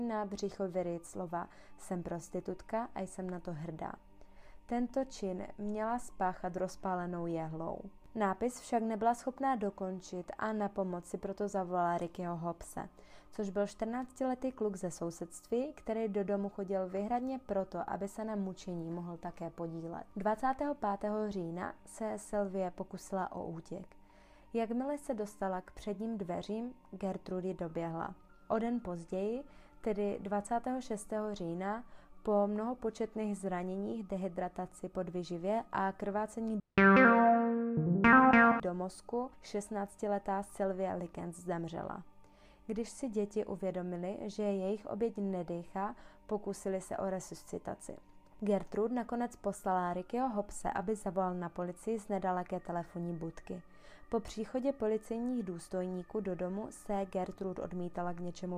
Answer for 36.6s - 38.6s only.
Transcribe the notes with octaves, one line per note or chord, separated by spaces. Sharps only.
G3
C4
A#3
D#3
F3
G3
A#3
C4
A#3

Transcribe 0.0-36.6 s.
na břicho vyryt slova jsem prostitutka a jsem na to hrdá. Tento čin měla spáchat rozpálenou jehlou. Nápis však nebyla schopná dokončit a na pomoc si proto zavolala Rickyho Hobse, což byl 14-letý kluk ze sousedství, který do domu chodil vyhradně proto, aby se na mučení mohl také podílet. 25. října se Sylvie pokusila o útěk. Jakmile se dostala k předním dveřím, Gertrudy doběhla. O den později, tedy 26. října, po mnohopočetných zraněních, dehydrataci, podvyživě a krvácení